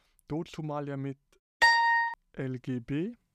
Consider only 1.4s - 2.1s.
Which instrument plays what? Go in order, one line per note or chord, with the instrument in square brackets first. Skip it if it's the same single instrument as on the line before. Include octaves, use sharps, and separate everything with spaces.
[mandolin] A#5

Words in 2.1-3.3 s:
LGB